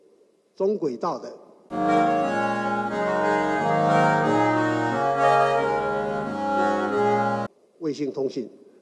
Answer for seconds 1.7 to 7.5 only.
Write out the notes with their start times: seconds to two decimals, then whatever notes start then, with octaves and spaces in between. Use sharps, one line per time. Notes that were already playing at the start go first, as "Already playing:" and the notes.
Already playing: G#2 D#3 F#3 A#3
1.88 A#4
2.06 C#5
2.21 A#2 G#3 C#4
2.88 F#2 C#3 G#3 D#4 G#4
3.06 F#4
3.23 G#4
3.56 G#2 D#3 F#3 A#3 D#4
3.88 A#4
4.22 A#2 F#3 D#4 G#4
4.55 F#4
4.90 C#3 A#3 C#4
5.19 C#5
5.23 D#5
5.40 D#5
5.56 D#2 C#3 G#3 C#4 A#4
6.23 G#2 F#3 C#4
6.57 F#4
6.90 A#2 G#3 C#4 G#4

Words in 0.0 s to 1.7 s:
中轨道的